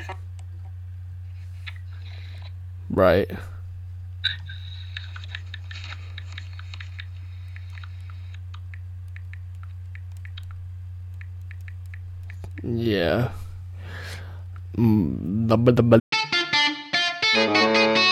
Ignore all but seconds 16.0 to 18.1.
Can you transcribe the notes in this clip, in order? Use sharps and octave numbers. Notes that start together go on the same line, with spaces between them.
A4
F4
D4
F4
A4
A2 G#4
G#2
F#4
A2
G#4
F#4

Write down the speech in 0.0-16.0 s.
Phone. Right. Yeah.